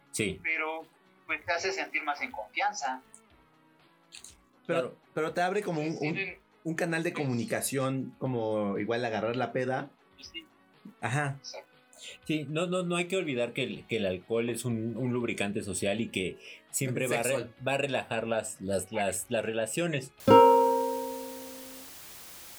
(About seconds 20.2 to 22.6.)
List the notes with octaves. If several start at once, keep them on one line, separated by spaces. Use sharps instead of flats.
C4 A#4